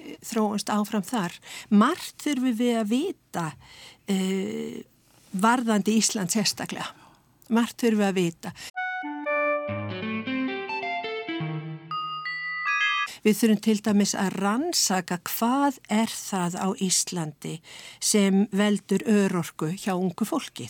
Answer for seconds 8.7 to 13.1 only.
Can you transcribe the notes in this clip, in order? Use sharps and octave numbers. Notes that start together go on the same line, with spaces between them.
F#5
D4
D5
G#2
F#3
A3
C4
G4
A5
F5
A4
E4
D#3
D#6
B6
D6 G#6 D#7
G#6 C7 E7 G7